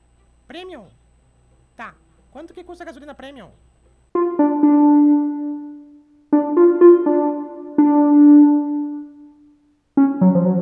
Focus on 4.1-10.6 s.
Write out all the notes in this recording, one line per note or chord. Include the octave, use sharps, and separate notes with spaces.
F4
D4
D4
D4
F4
F4
D4
D4
C#4
F#3
F3
F#3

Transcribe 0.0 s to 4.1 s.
Premium? Tá. Quanto que custa a gasolina premium?